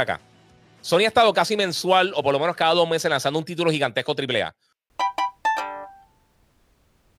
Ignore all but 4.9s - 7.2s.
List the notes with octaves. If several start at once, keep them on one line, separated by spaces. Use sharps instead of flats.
G5 B5
G5 B5
A5
D3 G3 G5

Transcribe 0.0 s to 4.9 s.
acá. Sony ha estado casi mensual, o por lo menos cada dos meses, lanzando un título gigantesco AAA.